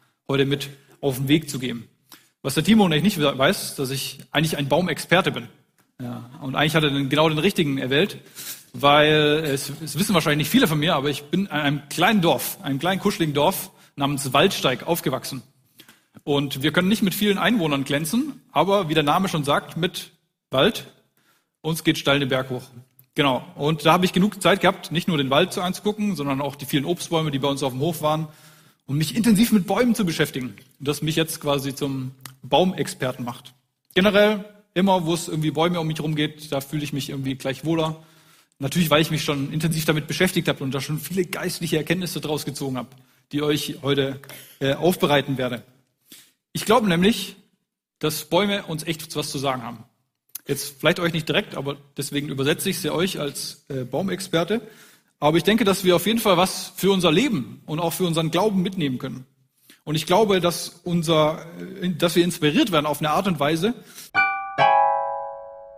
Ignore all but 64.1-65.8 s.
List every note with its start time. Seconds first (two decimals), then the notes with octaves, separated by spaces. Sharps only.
64.14 G5 D6 F#6 D7
64.58 C#5 E5 G5 G#5 B5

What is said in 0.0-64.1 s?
heute mit auf den Weg zu geben. Was der Timo und ich nicht weiß, dass ich eigentlich ein Baumexperte bin. Ja, und eigentlich hat er den, genau den richtigen erwählt, weil es, es wissen wahrscheinlich nicht viele von mir, aber ich bin in einem kleinen Dorf, einem kleinen kuscheligen Dorf namens Waldsteig aufgewachsen. Und wir können nicht mit vielen Einwohnern glänzen, aber wie der Name schon sagt, mit Wald, uns geht steil den Berg hoch. Genau. Und da habe ich genug Zeit gehabt, nicht nur den Wald zu anzugucken, sondern auch die vielen Obstbäume, die bei uns auf dem Hof waren, um mich intensiv mit Bäumen zu beschäftigen. Das mich jetzt quasi zum Baumexperten macht. Generell, immer wo es irgendwie Bäume um mich herum geht, da fühle ich mich irgendwie gleich wohler. Natürlich, weil ich mich schon intensiv damit beschäftigt habe und da schon viele geistliche Erkenntnisse draus gezogen habe, die euch heute äh, aufbereiten werde. Ich glaube nämlich, dass Bäume uns echt was zu sagen haben. Jetzt vielleicht euch nicht direkt, aber deswegen übersetze ich sie euch als äh, Baumexperte. Aber ich denke, dass wir auf jeden Fall was für unser Leben und auch für unseren Glauben mitnehmen können. Und ich glaube, dass unser, äh, dass wir inspiriert werden auf eine Art und Weise,